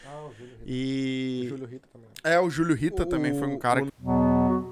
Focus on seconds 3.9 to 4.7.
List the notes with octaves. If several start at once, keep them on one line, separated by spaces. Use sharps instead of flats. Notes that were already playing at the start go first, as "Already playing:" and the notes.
E2 B2 F#3 B3
F#4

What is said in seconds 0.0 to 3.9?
Ah, o Júlio Rita. E... O Júlio Rita também. É, o Júlio Rita também foi um cara o que...